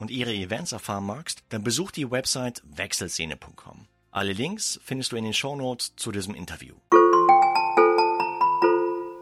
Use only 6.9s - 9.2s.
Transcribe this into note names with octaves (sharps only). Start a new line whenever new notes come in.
F4 A4 C5 C#6
C6
G5
G#5
A5
F4 A4 C5 G#5
A5
A#5
B5
F4 A4 C5 A#5